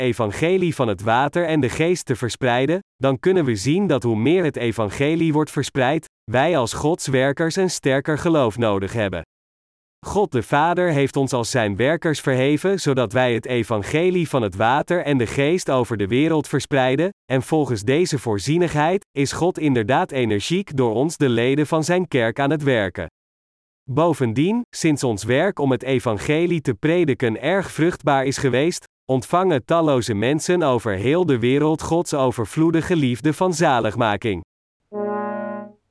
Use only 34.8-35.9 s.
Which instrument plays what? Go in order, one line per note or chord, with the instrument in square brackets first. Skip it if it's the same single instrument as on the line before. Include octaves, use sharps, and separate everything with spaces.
[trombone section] A#2 G#3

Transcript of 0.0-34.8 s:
evangelie van het water en de geest te verspreiden, dan kunnen we zien dat hoe meer het evangelie wordt verspreid, wij als Gods werkers een sterker geloof nodig hebben. God de Vader heeft ons als zijn werkers verheven, zodat wij het evangelie van het water en de geest over de wereld verspreiden, en volgens deze voorzienigheid is God inderdaad energiek door ons de leden van zijn kerk aan het werken. Bovendien, sinds ons werk om het evangelie te prediken erg vruchtbaar is geweest, ontvangen talloze mensen over heel de wereld Gods overvloedige liefde van zaligmaking.